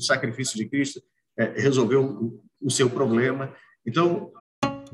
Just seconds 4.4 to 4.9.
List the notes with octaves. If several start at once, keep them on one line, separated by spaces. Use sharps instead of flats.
C#4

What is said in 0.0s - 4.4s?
sacrifício de Cristo é, resolveu o, o, seu problema. Então,